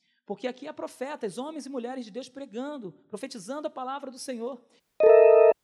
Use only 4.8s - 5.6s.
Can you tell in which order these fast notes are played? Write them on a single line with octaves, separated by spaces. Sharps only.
D#5 A4 A#4 E5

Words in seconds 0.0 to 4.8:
Porque aqui há profetas, homens e mulheres de Deus pregando, profetizando a palavra do Senhor.